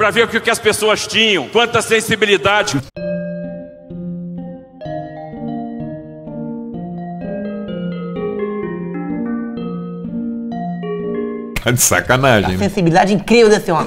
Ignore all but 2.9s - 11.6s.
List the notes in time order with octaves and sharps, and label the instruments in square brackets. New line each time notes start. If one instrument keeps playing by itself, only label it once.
[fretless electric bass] F3 [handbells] D5
[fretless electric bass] C4
F3
C4
[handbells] D#5
[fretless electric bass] D#3 [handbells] F5
[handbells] G5
[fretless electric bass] A#3 D4
[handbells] F5
[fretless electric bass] D#3 [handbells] D#5
[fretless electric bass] A#3 D4
[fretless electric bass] F3 [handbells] F5
[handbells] F5
[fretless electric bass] G#3 C4 [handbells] D5
[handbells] A#4
[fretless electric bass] F3 [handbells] C5
[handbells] A#4
[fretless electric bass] G#3 C4 [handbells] G#4
[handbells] G4
[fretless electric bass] F3 [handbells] F4
[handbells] D4
[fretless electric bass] A#3 D4
[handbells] C4
[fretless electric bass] F3 [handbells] A#4
[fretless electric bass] A#3 D4
[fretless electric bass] F3 [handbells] F5
[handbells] G#4
[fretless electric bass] A#3 D4
[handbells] G4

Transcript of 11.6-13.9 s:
Tá de sacanagem. Sensibilidade incrível desse homem.